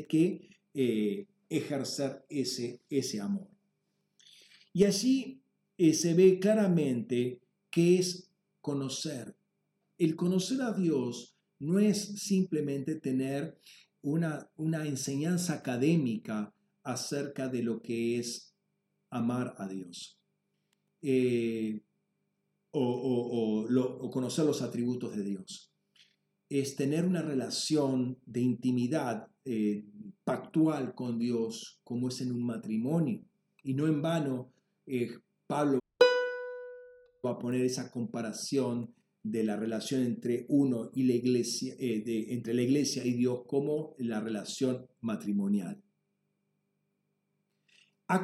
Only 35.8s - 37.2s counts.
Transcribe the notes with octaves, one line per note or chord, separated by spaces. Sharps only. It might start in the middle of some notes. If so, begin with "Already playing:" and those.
B4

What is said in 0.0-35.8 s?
que eh, ejercer ese, ese amor. Y así eh, se ve claramente que es conocer. El conocer a Dios no es simplemente tener una, una enseñanza académica acerca de lo que es amar a Dios o, conocer los atributos de Dios. Es tener una relación de intimidad eh, pactual con Dios como es en un matrimonio. Y no en vano eh, Pablo